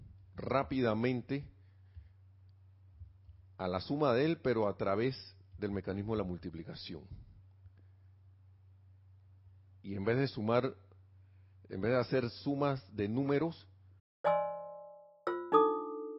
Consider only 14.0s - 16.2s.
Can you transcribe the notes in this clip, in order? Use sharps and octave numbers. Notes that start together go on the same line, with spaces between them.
C5 D5 D#5 G#5 C6 E6
F4 C5 E6
D4 D#4 A4 D6 D#6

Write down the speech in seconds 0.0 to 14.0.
rápidamente a la suma de él, pero a través del mecanismo de la multiplicación. Y en vez de sumar, en vez de hacer sumas de números,